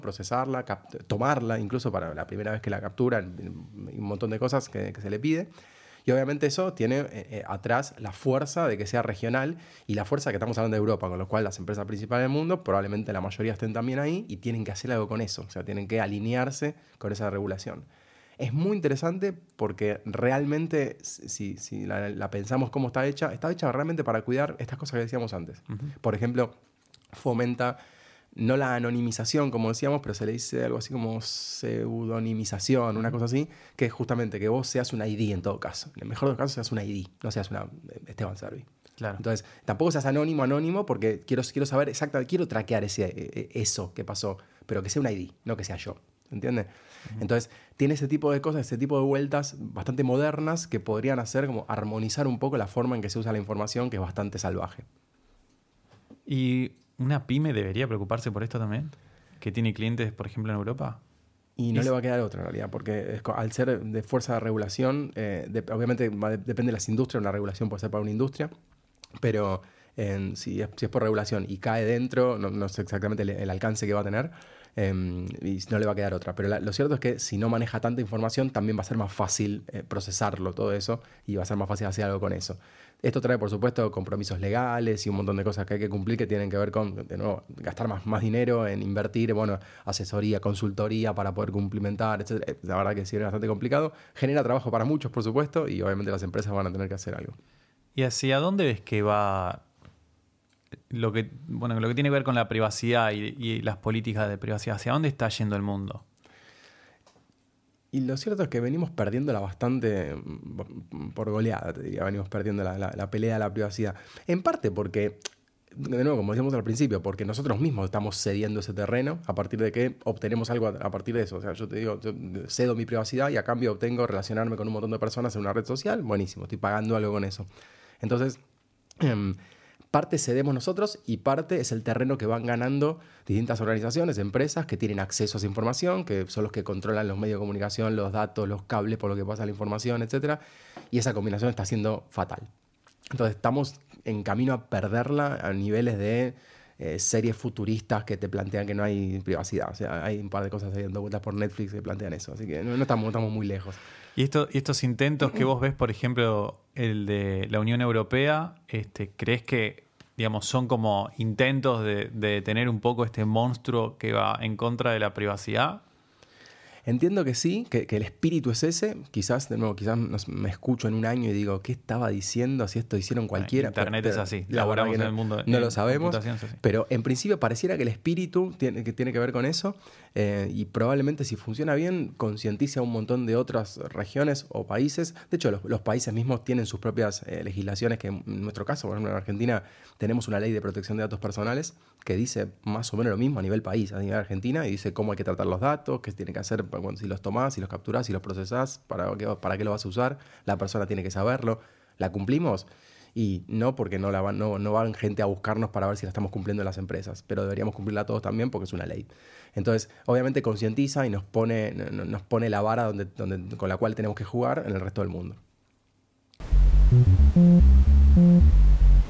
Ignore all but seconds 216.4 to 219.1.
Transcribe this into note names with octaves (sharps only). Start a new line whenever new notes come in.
F#1
G1
B2
F#2
C#2
F3
C2
C#2
F3
D2
G1
F#1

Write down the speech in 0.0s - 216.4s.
procesarla, tomarla, incluso para la primera vez que la capturan, un montón de cosas que se le pide. Y obviamente eso tiene eh, eh, atrás la fuerza de que sea regional y la fuerza que estamos hablando de Europa, con lo cual las empresas principales del mundo, probablemente la mayoría estén también ahí y tienen que hacer algo con eso, o sea, tienen que alinearse con esa regulación. Es muy interesante porque realmente, si, la, pensamos cómo está hecha, está hecha realmente para cuidar estas cosas que decíamos antes. Por ejemplo, fomenta no la anonimización, como decíamos, pero se le dice algo así como pseudonimización, una cosa así, que es justamente que vos seas un ID en todo caso. En el mejor de los casos seas un ID, no seas una eh, Esteban Servi. Claro. Entonces, tampoco seas anónimo, anónimo, porque quiero, quiero saber exactamente, quiero traquear ese, eh, eh, eso que pasó, pero que sea un ID, no que sea yo. ¿Entiendes? Entonces, tiene ese tipo de cosas, ese tipo de vueltas bastante modernas que podrían hacer como armonizar un poco la forma en que se usa la información, que es bastante salvaje. Y ¿Una pyme debería preocuparse por esto también? ¿Que tiene clientes, por ejemplo, en Europa? Y no le va a quedar otra en realidad, porque al ser de fuerza de regulación, eh, obviamente depende de las industrias, una regulación puede ser para una industria, pero si, es, por regulación y cae dentro, no, sé exactamente el, alcance que va a tener, em, y no le va a quedar otra. Pero lo cierto es que si no maneja tanta información, también va a ser más fácil eh, procesarlo todo eso y va a ser más fácil hacer algo con eso. Esto trae, por supuesto, compromisos legales y un montón de cosas que hay que cumplir que tienen que ver con, de nuevo, gastar más, más dinero en invertir, bueno, asesoría, consultoría para poder cumplimentar, etc. Eh, la verdad que sí es bastante complicado. Genera trabajo para muchos, por supuesto, y obviamente las empresas van a tener que hacer algo. ¿Y hacia dónde ves que va lo que, bueno, lo que tiene que ver con la privacidad y, y las políticas de privacidad? ¿Hacia dónde está yendo el mundo? Y lo cierto es que venimos perdiéndola bastante mm, por goleada, te diría, venimos perdiendo la, pelea de la privacidad. En parte porque, de nuevo, como decíamos al principio, porque nosotros mismos estamos cediendo ese terreno a partir de que obtenemos algo a, partir de eso. O sea, yo te digo, cedo mi privacidad y a cambio obtengo relacionarme con un montón de personas en una red social, buenísimo, estoy pagando algo con eso. Entonces, em, parte cedemos nosotros y parte es el terreno que van ganando distintas organizaciones, empresas que tienen acceso a esa información, que son los que controlan los medios de comunicación, los datos, los cables por lo que pasa la información, etc. Y esa combinación está siendo fatal. Entonces estamos en camino a perderla a niveles de eh, series futuristas que te plantean que no hay privacidad. O sea, hay un par de cosas dando vueltas por Netflix que plantean eso. Así que no, estamos, muy lejos. Y estos intentos que vos ves, por ejemplo, el de la Unión Europea, este, ¿crees que digamos, son como intentos de, de tener un poco este monstruo que va en contra de la privacidad? Entiendo que sí, que, el espíritu es ese. Quizás, de nuevo, quizás me escucho en un año y digo, ¿qué estaba diciendo? Si esto hicieron cualquiera. Internet es así. Laboramos en el mundo. No lo sabemos. Pero en principio pareciera que el espíritu tiene que, tiene que ver con eso. Eh, y probablemente si funciona bien, concientiza a un montón de otras regiones o países. De hecho, los, países mismos tienen sus propias eh, legislaciones, que en nuestro caso, por ejemplo, en Argentina, tenemos una ley de protección de datos personales que dice más o menos lo mismo a nivel país, a nivel Argentina, y dice cómo hay que tratar los datos, qué tiene que hacer si los tomás, si los capturás, si los procesás, para qué, para qué lo vas a usar, la persona tiene que saberlo. ¿La cumplimos? Y no porque no, la van, no, no van gente a buscarnos para ver si la estamos cumpliendo en las empresas, pero deberíamos cumplirla todos también porque es una ley. Entonces, obviamente concientiza y nos pone, nos pone la vara donde, donde, con la cual tenemos que jugar en el resto del mundo.